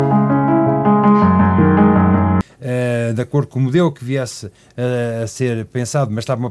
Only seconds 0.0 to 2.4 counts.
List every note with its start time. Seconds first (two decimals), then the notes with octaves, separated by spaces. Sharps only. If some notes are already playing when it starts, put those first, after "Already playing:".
Already playing: C#3 C#4 E4
0.11 G#3
0.30 C#4
0.48 E4
0.66 C#3
0.85 G#3
1.04 G#3
1.22 F#2
1.39 F#2
1.58 D#3
1.77 G#3
1.96 F#2
2.14 F#2